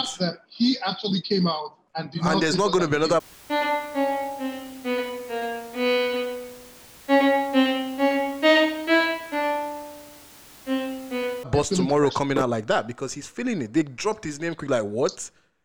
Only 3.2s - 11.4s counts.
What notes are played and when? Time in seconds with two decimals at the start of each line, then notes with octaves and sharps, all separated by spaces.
3.50 D4
3.94 C#4
4.40 C4
4.85 B3
5.29 A#3
5.75 B3
7.09 C#4
7.54 C4
7.98 C#4
8.43 D#4
8.88 E4
9.32 D4
10.67 C4
11.11 B3